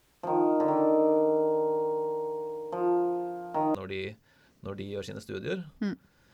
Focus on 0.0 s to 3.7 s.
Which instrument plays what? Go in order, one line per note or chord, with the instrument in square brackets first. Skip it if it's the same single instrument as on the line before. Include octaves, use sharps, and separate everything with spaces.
[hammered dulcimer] D#3 F3
D3
D#3
F3
D#3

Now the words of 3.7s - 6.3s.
når de, når de gjør sine studier. Mm.